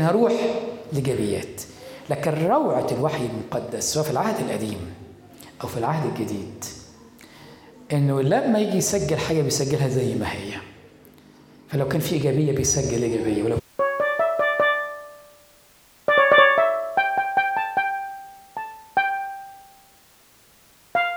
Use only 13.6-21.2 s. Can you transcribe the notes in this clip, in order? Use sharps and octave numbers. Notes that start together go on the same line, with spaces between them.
C#5
D5
E5
D5
D5
D5
C#5
D5
C#5
E5
G5
G5
G5
A5
G5
A5
G5
F5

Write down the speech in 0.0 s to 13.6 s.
هروح لإيجابيات لكن روعة الوحي المقدس سواء في العهد القديم أو في العهد الجديد. إنه لما يجي يسجل حاجة بيسجلها زي ما هي. فلو كان في إيجابية بيسجل إيجابية ولو